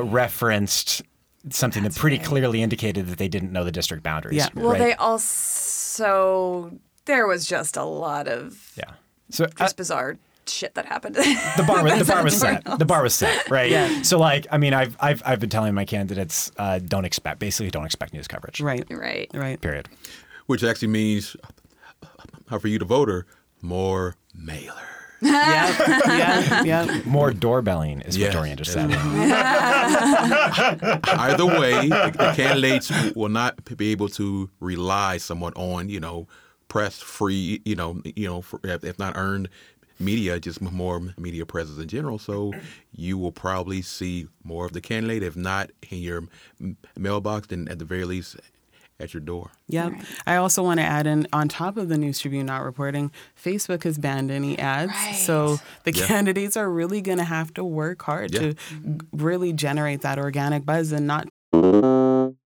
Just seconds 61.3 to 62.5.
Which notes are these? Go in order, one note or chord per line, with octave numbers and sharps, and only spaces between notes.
E2
F#2
G#2
C3